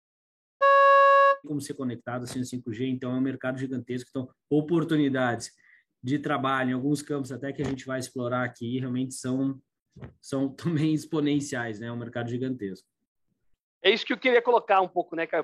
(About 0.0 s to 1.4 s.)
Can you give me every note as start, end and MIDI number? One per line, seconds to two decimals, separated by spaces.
0.62 1.31 73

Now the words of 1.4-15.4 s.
como ser conectado o 5G, então é um mercado gigantesco, então oportunidades de trabalho em alguns campos até que a gente vai explorar aqui realmente são são também exponenciais, né? É um mercado gigantesco. É isso que eu queria colocar um pouco, né, Caio,